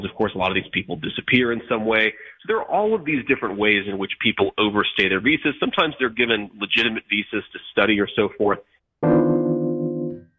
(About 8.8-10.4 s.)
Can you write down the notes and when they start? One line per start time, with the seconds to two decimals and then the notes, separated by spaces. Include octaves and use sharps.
9.03 D#3 E3 B3 D4 F4 C5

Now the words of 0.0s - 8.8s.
Of course, a lot of these people disappear in some way. So there are all of these different ways in which people overstay their visas. Sometimes they're given legitimate visas to study or so forth,